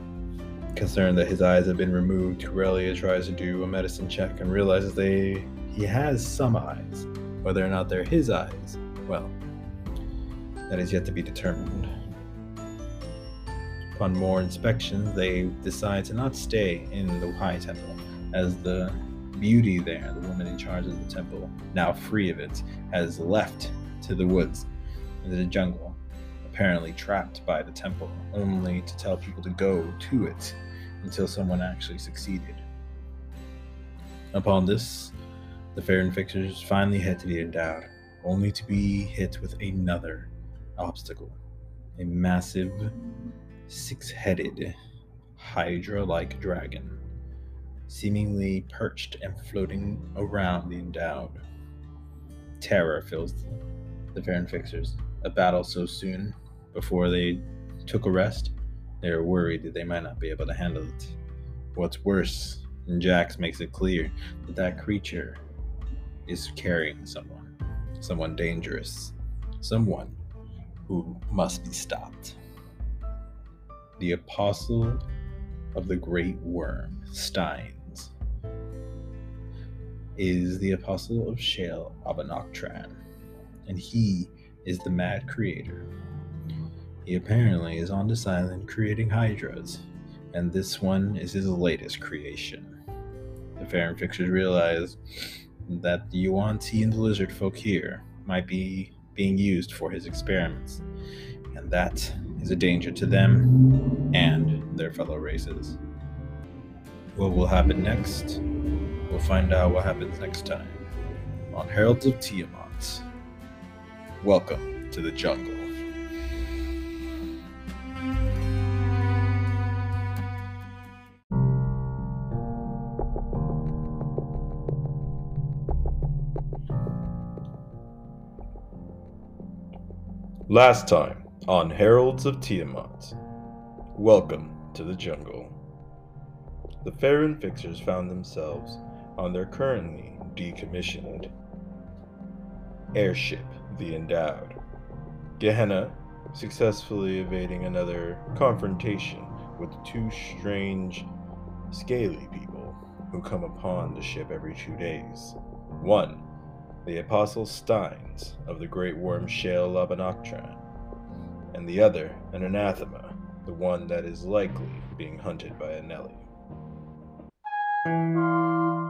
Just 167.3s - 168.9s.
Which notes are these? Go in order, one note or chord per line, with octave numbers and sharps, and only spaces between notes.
G#5
E3
E4 D5 F5 C6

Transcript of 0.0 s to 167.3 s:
Concerned that his eyes have been removed, Corellia tries to do a medicine check and realizes they he has some eyes. Whether or not they're his eyes, well, that is yet to be determined. Upon more inspections, they decide to not stay in the High Temple, as the beauty there, the woman in charge of the temple, now free of it, has left to the woods, into the jungle, apparently trapped by the temple, only to tell people to go to it until someone actually succeeded. Upon this, the Faerun fixers finally head to the endowed, only to be hit with another obstacle a massive, six headed, hydra like dragon, seemingly perched and floating around the endowed. Terror fills the Faerun fixers. A battle so soon before they took a rest, they were worried that they might not be able to handle it. What's worse, and Jax makes it clear that that creature is carrying someone, someone dangerous, someone who must be stopped. The apostle of the great worm, Steins, is the apostle of Shale Abanoctran, and he is the mad creator. He apparently is on this island creating hydras, and this one is his latest creation. The Faerun Fixers realize that the Yuan Ti and the lizard folk here might be being used for his experiments, and that is a danger to them and their fellow races. What will happen next? We'll find out what happens next time on Heralds of Tiamat. Welcome to the jungle. Last time on Heralds of Tiamat. Welcome to the jungle. The Faerun Fixers found themselves on their currently decommissioned airship, the Endowed. Gehenna successfully evading another confrontation with two strange, scaly people who come upon the ship every two days. One the Apostle Steins of the great worm Shale Labanoctran, and the other an anathema, the one that is likely being hunted by a Nelly.